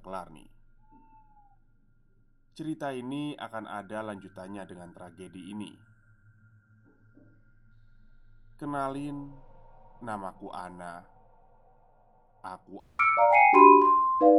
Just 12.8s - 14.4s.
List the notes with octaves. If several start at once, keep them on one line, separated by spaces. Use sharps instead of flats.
D6 E6 F6 C#7 D7
D5 F5 A#5
G5 G#5 C7 C#7 D#7
D4 F#4 G4 B5 C6 D#7
C6
D#4 B4 D5 F5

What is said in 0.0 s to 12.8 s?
kelar nih. Cerita ini akan ada lanjutannya dengan tragedi ini. Kenalin Namaku Ana. Aku